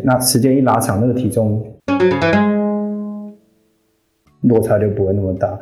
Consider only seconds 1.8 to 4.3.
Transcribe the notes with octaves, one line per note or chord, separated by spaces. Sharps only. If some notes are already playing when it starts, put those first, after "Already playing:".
C#4
F#3
C#3
E3
G#3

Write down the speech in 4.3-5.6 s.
落差就不会那么大。